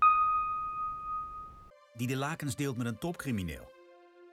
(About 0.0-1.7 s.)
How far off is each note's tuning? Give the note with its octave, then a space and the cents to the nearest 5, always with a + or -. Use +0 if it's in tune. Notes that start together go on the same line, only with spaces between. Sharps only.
D#6 +5